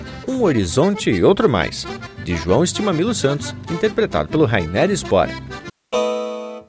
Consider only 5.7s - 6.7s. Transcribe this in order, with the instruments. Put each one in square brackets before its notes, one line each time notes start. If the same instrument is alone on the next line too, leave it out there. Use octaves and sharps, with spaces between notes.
[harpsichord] A3 B3 E4 B4 D#5